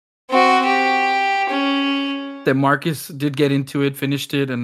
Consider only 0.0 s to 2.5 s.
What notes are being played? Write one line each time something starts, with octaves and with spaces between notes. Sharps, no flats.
C4 F#4
G4
C#4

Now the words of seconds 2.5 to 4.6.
that marcus did get into it finished it and